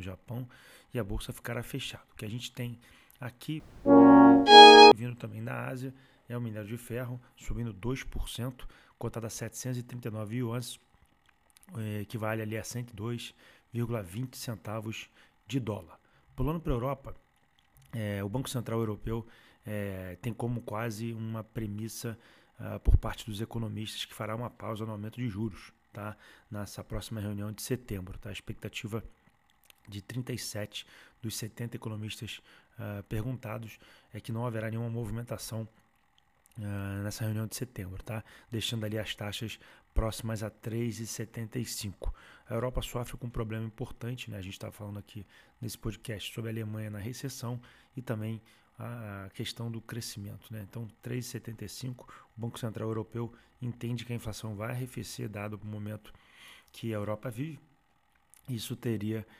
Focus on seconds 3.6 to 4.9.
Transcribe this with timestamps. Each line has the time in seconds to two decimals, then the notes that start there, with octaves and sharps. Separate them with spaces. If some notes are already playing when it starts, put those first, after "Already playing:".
3.86 A#2 F#3 C#4 F4 A#4
4.48 A#3 D#4 G#4 G#5